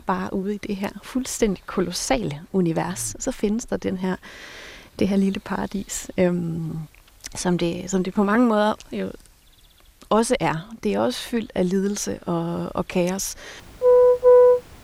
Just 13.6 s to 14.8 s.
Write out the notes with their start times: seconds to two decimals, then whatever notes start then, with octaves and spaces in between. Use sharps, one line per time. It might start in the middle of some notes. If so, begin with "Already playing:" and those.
13.83 B4
14.24 B4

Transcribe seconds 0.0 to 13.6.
bare ude i det her fuldstændig kolossale univers. Og så findes der den her, det her lille paradis, øhm, som, det, som det på mange måder jo også er. Det er også fyldt af lidelse og, og kaos.